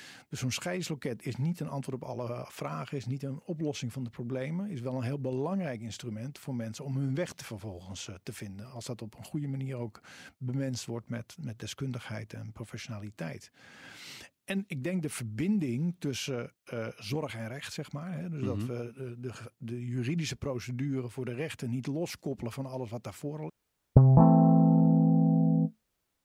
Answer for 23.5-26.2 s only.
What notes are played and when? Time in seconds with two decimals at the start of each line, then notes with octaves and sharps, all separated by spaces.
23.96 C3
24.17 E3 A3 C4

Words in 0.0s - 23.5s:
Dus zo'n scheidingsloket is niet een antwoord op alle vragen, is niet een oplossing van de problemen, is wel een heel belangrijk instrument voor mensen om hun weg te vervolgens eh, te vinden. Als dat op een goede manier ook bemenst wordt met, met deskundigheid en professionaliteit. En ik denk de verbinding tussen uh, zorg en recht, zeg maar. Hè, dus dat mhm. we de, de, juridische procedure voor de rechten niet loskoppelen van alles wat daarvoor al